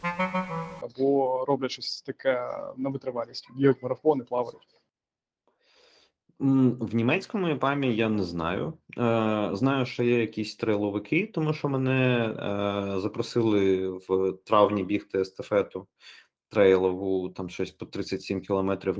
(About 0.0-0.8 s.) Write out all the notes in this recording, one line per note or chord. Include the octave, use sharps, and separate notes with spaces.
F3
F#3
F#3
E3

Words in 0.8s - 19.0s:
або роблять щось таке на витривалість, бігають марафони, плавають. В німецькому епамі я не знаю. Е, Знаю, що є якісь трейловики, тому що мене е, запросили в травні бігти естафету трейлову, там щось по 37 кілометрів